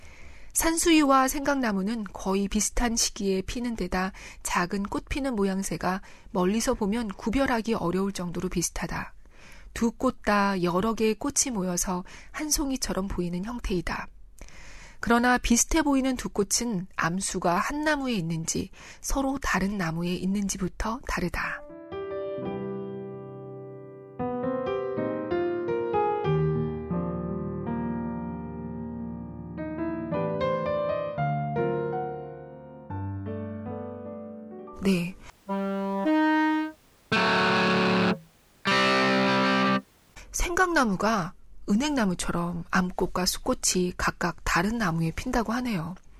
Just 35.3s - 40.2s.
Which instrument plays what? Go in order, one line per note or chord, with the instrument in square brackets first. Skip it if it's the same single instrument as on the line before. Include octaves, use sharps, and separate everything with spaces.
[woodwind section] G3
D#4
[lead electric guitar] F#3 A3
[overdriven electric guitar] G3 C4